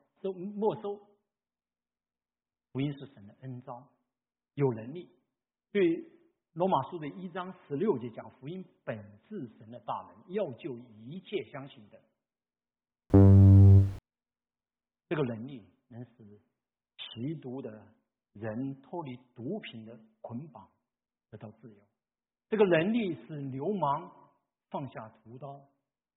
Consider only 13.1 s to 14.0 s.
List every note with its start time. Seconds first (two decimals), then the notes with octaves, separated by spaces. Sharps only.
13.13 G2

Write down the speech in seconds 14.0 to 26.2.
这个能力能使吸毒的人脱离毒品的捆绑，得到自由。这个能力使流氓放下屠刀，